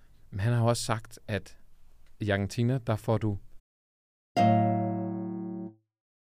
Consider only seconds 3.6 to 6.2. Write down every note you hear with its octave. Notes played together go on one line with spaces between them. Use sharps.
A2 F#3 C4 D#5 F5